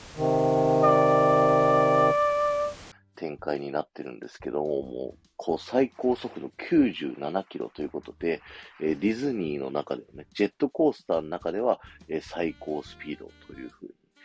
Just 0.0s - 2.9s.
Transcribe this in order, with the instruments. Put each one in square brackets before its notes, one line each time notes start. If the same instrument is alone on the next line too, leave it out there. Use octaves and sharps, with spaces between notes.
[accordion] C3 D#3
[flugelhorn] D5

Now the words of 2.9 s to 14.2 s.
展開になってるんですけども、もう、こう最高速度97キロということで、えディズニーの中でね、ジェットコースターの中では、え最高スピードという風に、